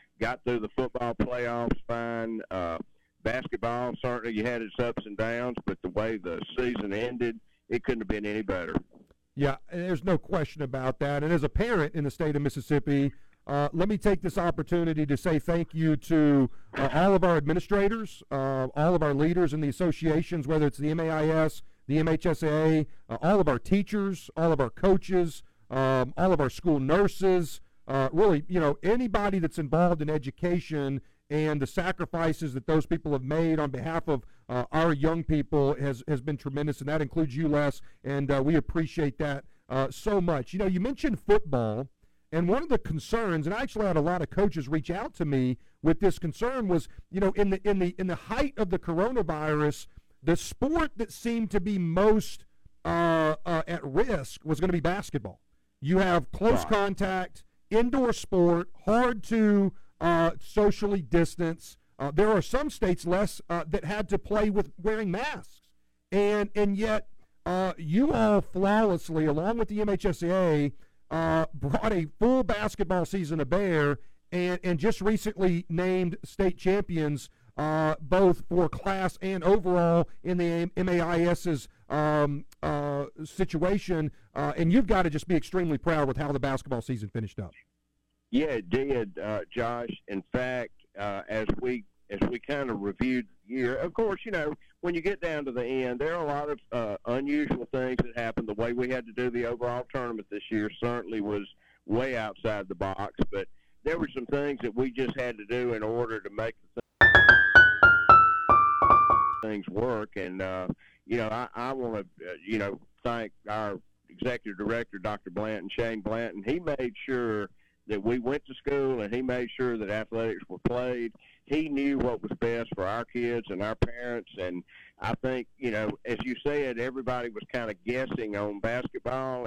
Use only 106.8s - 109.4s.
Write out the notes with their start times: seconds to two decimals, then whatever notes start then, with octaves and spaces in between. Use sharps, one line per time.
107.01 A6
107.15 G#6
107.29 G6
107.55 F#6
107.83 F6
108.09 E6
108.49 D6
108.82 C#6
108.90 D6
109.10 C#6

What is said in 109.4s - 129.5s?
things work. And uh, you know, I, I want to uh, you know thank our executive director, Dr. Blanton, Shane Blanton. He made sure that we went to school and he made sure that athletics were played. He knew what was best for our kids and our parents. And I think, you know, as you said, everybody was kind of guessing on basketball.